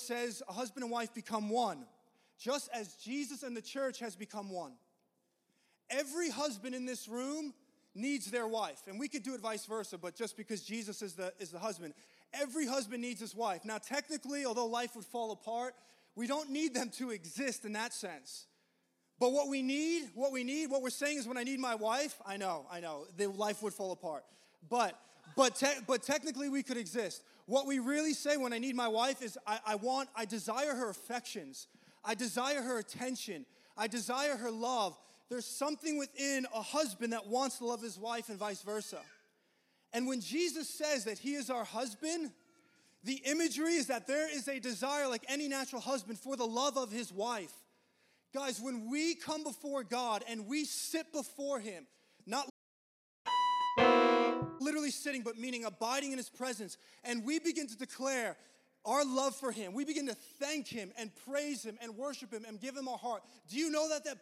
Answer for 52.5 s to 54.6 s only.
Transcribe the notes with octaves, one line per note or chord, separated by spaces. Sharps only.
B5
A#3 B3 E4 F#4 C5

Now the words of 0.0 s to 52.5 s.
says a husband and wife become one, just as Jesus and the church has become one. Every husband in this room needs their wife. And we could do it vice versa, but just because Jesus is the, is the husband, every husband needs his wife. Now, technically, although life would fall apart, we don't need them to exist in that sense. But what we need, what we need, what we're saying is when I need my wife, I know, I know, the life would fall apart. But but te- but technically we could exist. What we really say when I need my wife is I, I want, I desire her affections, I desire her attention, I desire her love, there's something within a husband that wants to love his wife and vice versa. And when Jesus says that he is our husband, the imagery is that there is a desire, like any natural husband, for the love of his wife. Guys, when we come before God and we sit before him, not